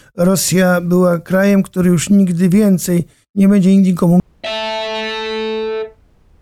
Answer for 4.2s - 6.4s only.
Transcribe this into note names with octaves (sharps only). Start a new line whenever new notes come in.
A4 E5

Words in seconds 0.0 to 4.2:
Rosja była krajem, który już nigdy więcej nie będzie nikomu